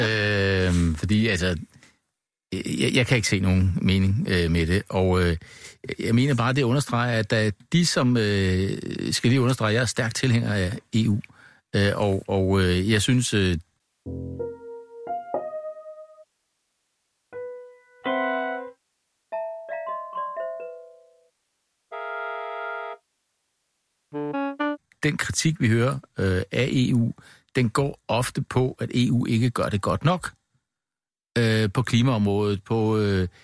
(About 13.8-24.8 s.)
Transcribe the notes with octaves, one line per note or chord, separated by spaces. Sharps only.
F1
A#4
F5
D#5
B4
C4 B4 E5 F#5 C6
E5 A5 A#5
D5 E5 F5 A#5
D#5 C6
D5 C6 C#6
C5 E5
B4
G#4 A#4 E5 F5
D3
C#4
D4